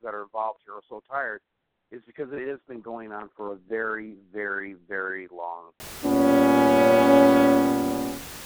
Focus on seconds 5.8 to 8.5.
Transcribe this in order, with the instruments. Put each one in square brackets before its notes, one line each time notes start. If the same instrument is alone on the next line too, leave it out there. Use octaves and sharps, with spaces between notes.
[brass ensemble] A#2 G3 B3 C#4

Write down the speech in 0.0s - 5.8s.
that are involved here are so tired, is because it has been going on for a very, very, very long,